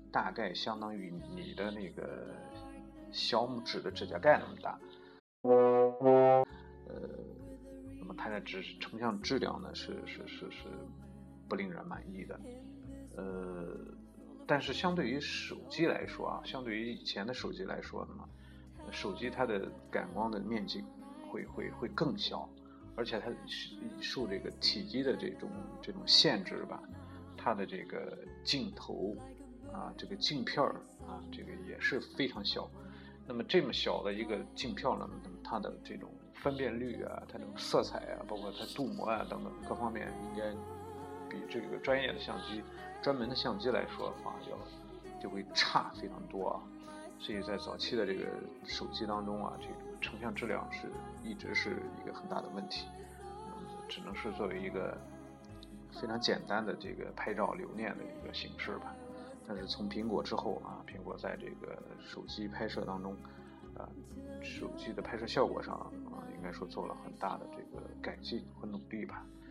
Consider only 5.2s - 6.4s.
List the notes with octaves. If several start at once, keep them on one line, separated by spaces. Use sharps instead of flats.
B2 B3
C3